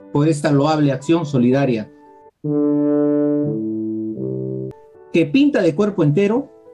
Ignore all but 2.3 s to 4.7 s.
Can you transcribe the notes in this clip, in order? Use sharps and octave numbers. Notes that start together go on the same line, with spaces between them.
D3
A2
C2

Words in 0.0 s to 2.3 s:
por esta loable acción solidaria